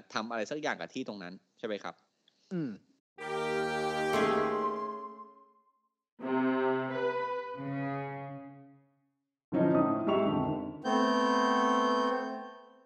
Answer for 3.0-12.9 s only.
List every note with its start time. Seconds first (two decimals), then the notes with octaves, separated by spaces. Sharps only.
3.19 D#2 G4 A#4
4.13 A3 C#4 G#4 C6
6.21 C3
6.91 B4
7.58 C#3
9.52 D3 E3 F3 C#4 D#4 C5
9.74 A2 D#6
10.07 G#3 G4 E5 C#6 F7
10.25 F2 D3 D#3
10.84 A3 B3 C4 G6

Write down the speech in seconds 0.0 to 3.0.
ทำอะไรสักอย่างกับที่ตรงนั้นใช่ไหมครับอืม